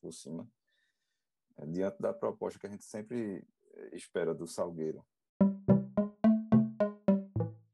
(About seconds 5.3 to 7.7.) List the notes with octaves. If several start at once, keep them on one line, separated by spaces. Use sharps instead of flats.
G3
C3 E3 G3
G#3
A3
C3 E3 A3
G#3
G3
A2 E3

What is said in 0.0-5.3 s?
por cima. É, diante da proposta que a gente sempre espera do Salgueiro,